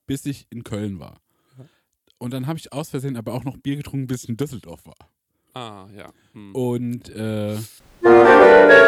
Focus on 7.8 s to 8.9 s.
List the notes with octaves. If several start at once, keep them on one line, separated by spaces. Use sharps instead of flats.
A#2 B3 F4
A#3 C4 D4 F#4 G4
G3 A3 D4 A#4 B4
C#3 A3 A#4 C#5